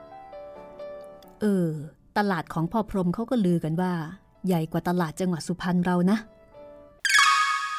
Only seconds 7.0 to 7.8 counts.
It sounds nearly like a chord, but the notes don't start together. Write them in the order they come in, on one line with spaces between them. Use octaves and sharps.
G6 C#7 G#6 C#6 D#6